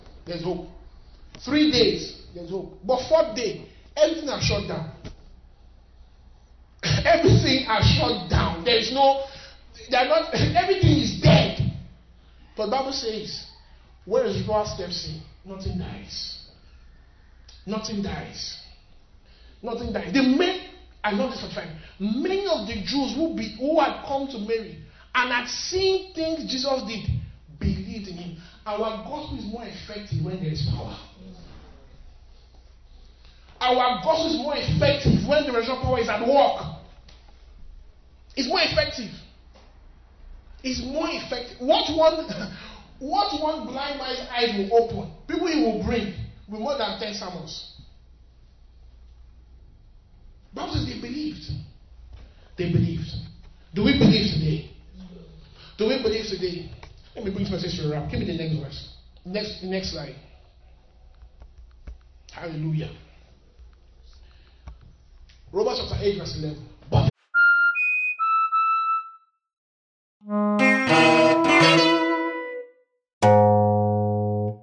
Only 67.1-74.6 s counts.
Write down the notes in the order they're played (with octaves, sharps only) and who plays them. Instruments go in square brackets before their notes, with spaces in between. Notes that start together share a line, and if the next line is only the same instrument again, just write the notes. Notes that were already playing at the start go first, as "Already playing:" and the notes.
[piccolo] F6
D#7
E6
E6
[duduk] G#3
[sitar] C4
[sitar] A#2 D#3 [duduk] E4
[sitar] F#2 D4
D#3 C#5
B4
[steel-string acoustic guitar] G#2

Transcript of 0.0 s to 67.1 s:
there's hope. Three days, there's hope. But fourth day, everything has shut down. everything has shut down. There is no, they're not, everything is dead. But the Bible says, where is God steps in, nothing dies. Nothing dies. Nothing dies. The men, I know this for fact. Many of the Jews who, be, who had come to Mary and had seen things Jesus did believed in him. Our gospel is more effective when there is power. Our gospel is more effective when the resurrection power is at work. It's more effective. It's more effective. What one, what one blind man's eyes will open, people he will bring, will more than ten sermons. Says they believed. They believed. Do we believe today? Do we believe today? Let me bring message to wrap. Give me the next verse. Next, next slide. Hallelujah. Romans chapter 8, verse 11. But